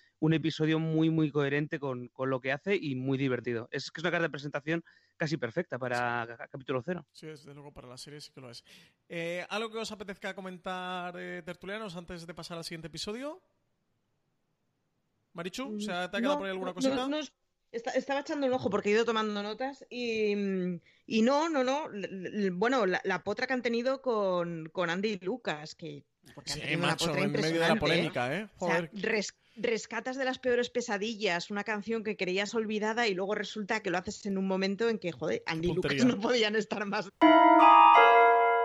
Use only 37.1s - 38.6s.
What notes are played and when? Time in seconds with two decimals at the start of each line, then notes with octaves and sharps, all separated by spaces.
37.21 D#4 E4 E5 F5 B5
37.59 G#5 A#5 B5 D6 D#6
37.94 A#4 C#5 F5 B5